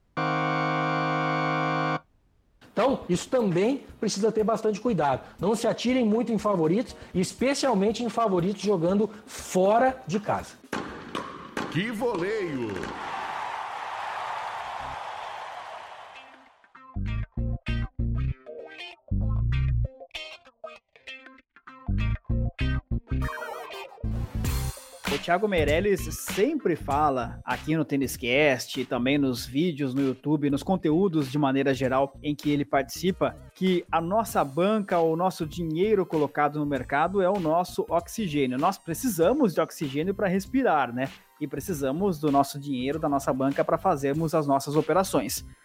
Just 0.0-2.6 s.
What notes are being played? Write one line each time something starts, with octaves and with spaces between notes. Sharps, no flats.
D#3 C4 F5 F#5 C#6 D6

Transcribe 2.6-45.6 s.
Então, isso também precisa ter bastante cuidado. Não se atirem muito em favoritos, especialmente em favoritos jogando fora de casa. Que voleio! Thiago Meirelles sempre fala aqui no Têniscast também nos vídeos no YouTube, nos conteúdos de maneira geral em que ele participa, que a nossa banca, o nosso dinheiro colocado no mercado é o nosso oxigênio. Nós precisamos de oxigênio para respirar, né? e precisamos do nosso dinheiro, da nossa banca para fazermos as nossas operações.